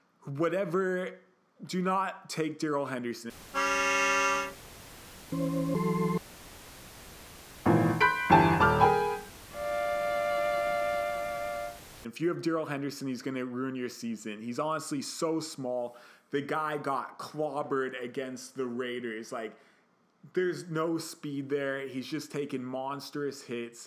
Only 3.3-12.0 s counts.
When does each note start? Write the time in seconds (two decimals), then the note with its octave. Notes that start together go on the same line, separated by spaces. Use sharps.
3.55 G3 C#4
5.32 E3 C#4 C5
5.75 E3 F#3 A4 C6
7.66 G#1 A#2 E3
8.01 B5 C6 F#6 G6 B6 D7
8.30 G1 E2 E4 G4 G#5 A5
8.60 D#1 A5 D6 F6 G6
8.80 G#4 A#4 G5 G#5 B5
9.55 D5 F5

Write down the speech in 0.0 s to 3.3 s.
whatever do not take Darrell Henderson.